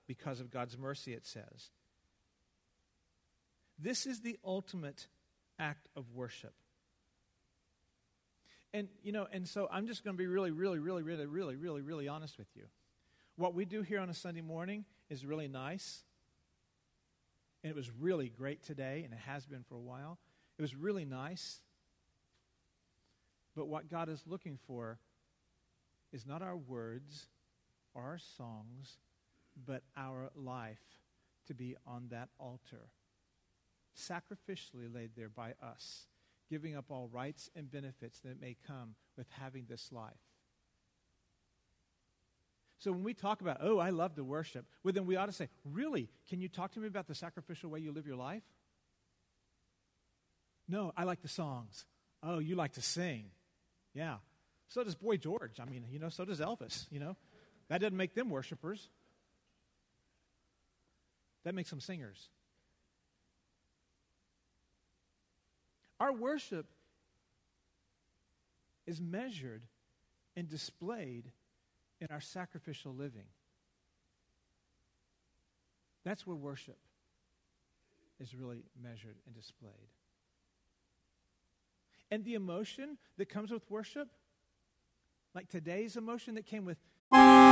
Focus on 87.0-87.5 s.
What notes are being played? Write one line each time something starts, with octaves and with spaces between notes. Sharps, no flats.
C4 G4 G#5 C6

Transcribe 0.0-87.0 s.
Because of God's mercy, it says. This is the ultimate act of worship. And, you know, and so I'm just going to be really, really, really, really, really, really, really honest with you. what we do here on a Sunday morning is really nice. And it was really great today, and it has been for a while. It was really nice. But what God is looking for is not our words or our songs, but our life to be on that altar, sacrificially laid there by us, giving up all rights and benefits that may come with having this life. So when we talk about, oh, I love to worship, well, then we ought to say, really, can you talk to me about the sacrificial way you live your life? No, I like the songs. Oh, you like to sing. Yeah. So does Boy George. I mean, you know, so does Elvis, you know. That doesn't make them worshipers. That makes them singers. Our worship is measured and displayed in our sacrificial living. That's where worship is really measured and displayed. And the emotion that comes with worship, like today's emotion that came with